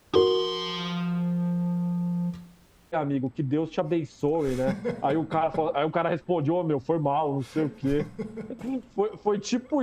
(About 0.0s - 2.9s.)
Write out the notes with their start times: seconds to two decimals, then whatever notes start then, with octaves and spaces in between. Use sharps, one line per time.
0.14 F3 F#4 A#4 C6